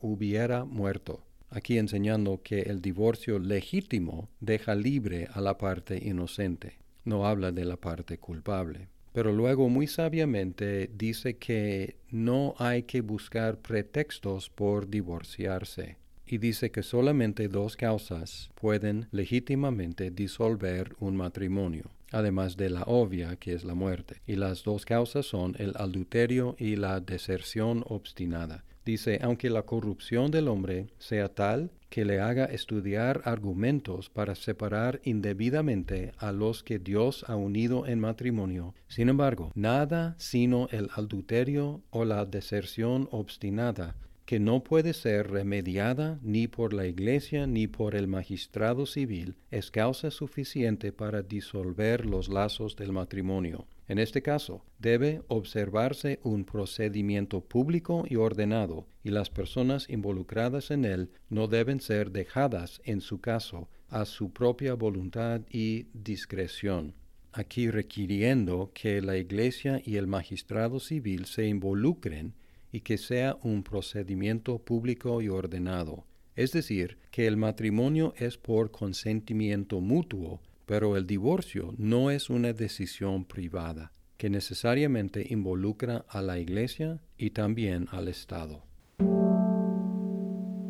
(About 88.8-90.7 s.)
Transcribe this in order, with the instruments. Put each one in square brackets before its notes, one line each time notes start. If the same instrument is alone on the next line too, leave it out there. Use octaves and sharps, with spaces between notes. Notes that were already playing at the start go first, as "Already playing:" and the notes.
[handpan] F#3 G3 A3 G4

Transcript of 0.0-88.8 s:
hubiera muerto aquí enseñando que el divorcio legítimo deja libre a la parte inocente, no habla de la parte culpable. Pero luego muy sabiamente dice que no hay que buscar pretextos por divorciarse y dice que solamente dos causas pueden legítimamente disolver un matrimonio, además de la obvia que es la muerte. Y las dos causas son el adulterio y la deserción obstinada. Dice, aunque la corrupción del hombre sea tal que le haga estudiar argumentos para separar indebidamente a los que Dios ha unido en matrimonio, sin embargo, nada sino el adulterio o la deserción obstinada que no puede ser remediada ni por la Iglesia ni por el magistrado civil, es causa suficiente para disolver los lazos del matrimonio. En este caso, debe observarse un procedimiento público y ordenado, y las personas involucradas en él no deben ser dejadas, en su caso, a su propia voluntad y discreción aquí requiriendo que la Iglesia y el magistrado civil se involucren y que sea un procedimiento público y ordenado. Es decir, que el matrimonio es por consentimiento mutuo, pero el divorcio no es una decisión privada, que necesariamente involucra a la Iglesia y también al Estado,